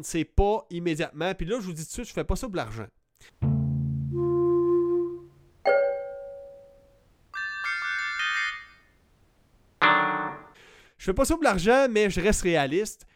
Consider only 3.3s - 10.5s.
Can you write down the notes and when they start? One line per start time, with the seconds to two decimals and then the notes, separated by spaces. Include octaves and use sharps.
3.42 E2 C#3 A3
4.12 F4
5.66 B4 C#5 G5
7.34 D6 G6 A6
7.64 D6 F6 G6 A6 C7 C#7
7.82 D6 F#6
7.99 A6
8.19 D#6 F#6 A6 A#6 D#7 G7
8.33 G6 A6 A#6 C7 C#7
9.82 D3 D#3 F#3 D4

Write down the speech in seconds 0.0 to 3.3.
C'est pas immédiatement. Puis là, je vous dis tout de suite, je fais pas ça pour l'argent.